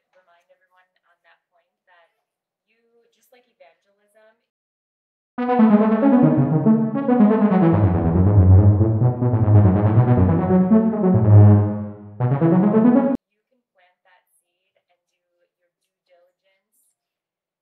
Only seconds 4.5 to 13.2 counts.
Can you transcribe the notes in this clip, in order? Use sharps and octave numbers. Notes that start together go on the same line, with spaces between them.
B3
B3
A3
G#3
A3
A3
C#4
B3
D#3
C#3
D#3
A3
C#4
B3
G#3
A3
G#3
F#3
E3
G#2
F#2
E2
E2
F#2
G#2
F#2
F#2
G#2
A2
B2
B2
A2
G#2
G#2
F#2
G#2
A2
B2
B2
F#2
E3
F#3
F#3
A3
G#3
F#3
A2
G#2
B2
C#3
E3
F#3
G#3
A3
B3
C#4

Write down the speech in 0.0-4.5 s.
remind everyone on that point that you just like evangelism,